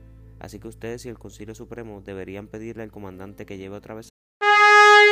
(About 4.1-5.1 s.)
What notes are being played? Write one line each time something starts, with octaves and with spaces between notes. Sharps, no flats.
G#4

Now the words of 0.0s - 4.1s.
Así que ustedes y el Concilio Supremo deberían pedirle al comandante que lleve otra vez